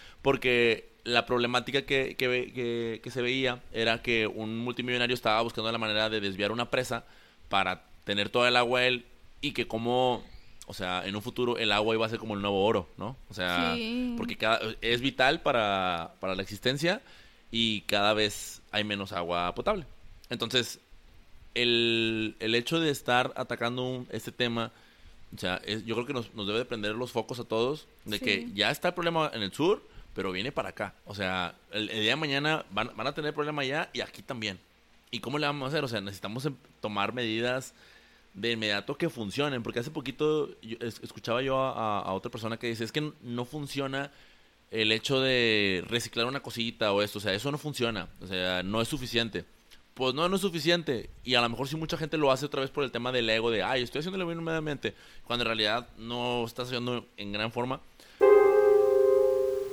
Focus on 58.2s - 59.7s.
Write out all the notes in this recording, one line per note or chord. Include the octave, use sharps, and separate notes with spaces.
G4 G#4 C5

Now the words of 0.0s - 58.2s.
Porque la problemática que, que, que, se veía era que un multimillonario estaba buscando la manera de desviar una presa para tener toda el agua él y que como, o sea, en un futuro el agua iba a ser como el nuevo oro, ¿no? O sea, porque cada, es vital para, para la existencia y cada vez hay menos agua potable. Entonces, el, el hecho de estar atacando este tema, o sea, yo creo que nos, nos, debe de prender los focos a todos de que ya está el problema en el sur, pero viene para acá. O sea, el, día de mañana van, a tener problema allá y aquí también. ¿Y cómo le vamos a hacer? O sea, necesitamos em, tomar medidas de inmediato que funcionen, porque hace poquito escuchaba yo a, otra persona que dice, es que no funciona el hecho de reciclar una cosita o esto, o sea, eso no funciona, o sea, no es suficiente. Pues no, no es suficiente. Y a lo mejor si mucha gente lo hace otra vez por el tema del ego, de, ay, estoy haciéndolo bien inmediatamente, cuando en realidad no estás haciendo en gran forma